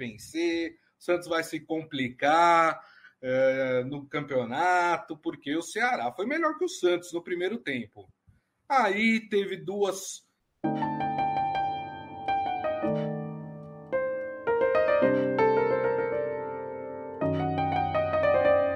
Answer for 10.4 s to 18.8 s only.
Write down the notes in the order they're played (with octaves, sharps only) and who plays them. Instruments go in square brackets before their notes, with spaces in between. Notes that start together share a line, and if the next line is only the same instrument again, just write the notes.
[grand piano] D3 A3 C4 D#4 G5
A5
G5
G5
G5
G5
G5
F#5
D#5
D#3 A3 D#4 D5
C5
A#4
C5
D#5
D5
C3 G3 D4 C5
A4
A#4
C5
A#4
A#4
D5
F#2 D#3 F#3 D#5
F#5
G5
F#5
G5
D#5
D#5
D5
C5
D5